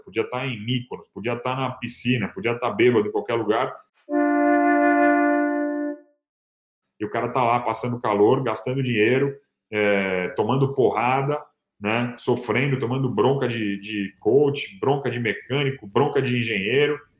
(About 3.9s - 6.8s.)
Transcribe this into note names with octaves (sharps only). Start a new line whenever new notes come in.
D4 F4 D5